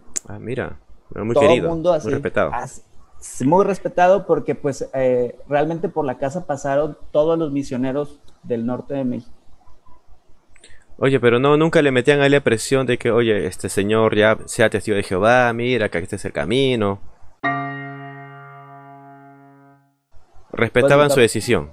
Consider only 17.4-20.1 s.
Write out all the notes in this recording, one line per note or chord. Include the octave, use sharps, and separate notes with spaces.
C#3 F5 D6 A#6 C7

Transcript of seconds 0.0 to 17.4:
Ah, mira, muy querido, muy respetado. muy respetado porque pues eh, realmente por la casa pasaron todos los misioneros del norte de México. Oye, pero no, nunca le metían a él la presión de que, oye, este señor ya sea testigo de Jehová, mira, que este es el camino.